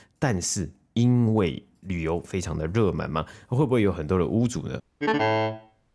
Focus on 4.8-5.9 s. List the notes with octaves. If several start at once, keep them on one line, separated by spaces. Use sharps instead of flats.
D3
A3
D3
A2